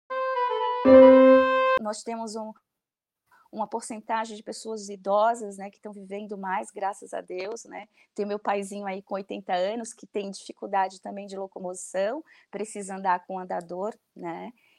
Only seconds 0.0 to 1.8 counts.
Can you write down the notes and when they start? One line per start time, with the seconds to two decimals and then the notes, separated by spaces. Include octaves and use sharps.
0.10 C5
0.35 B4
0.50 A4
0.60 B4
0.85 C4 D5
0.93 C5
1.01 B4
1.10 C5